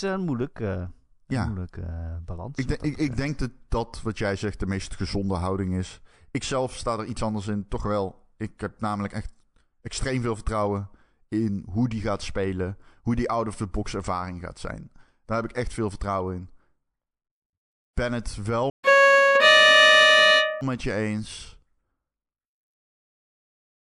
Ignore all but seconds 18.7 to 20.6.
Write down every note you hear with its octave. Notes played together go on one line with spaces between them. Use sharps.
C#5
D5 D#5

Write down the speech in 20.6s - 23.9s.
met je eens.